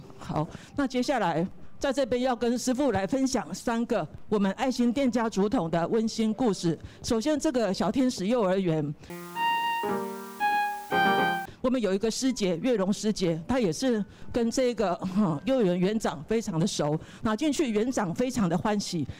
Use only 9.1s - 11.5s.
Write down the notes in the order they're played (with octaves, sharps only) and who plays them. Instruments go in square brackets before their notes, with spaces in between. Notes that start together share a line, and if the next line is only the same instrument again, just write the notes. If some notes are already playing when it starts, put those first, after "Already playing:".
Already playing: [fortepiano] F3
[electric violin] A#5
[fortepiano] G#3
G3 A#3
[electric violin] G#5
[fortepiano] F3 G#3 [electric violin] G5
[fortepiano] G3 A#3
F3 G#3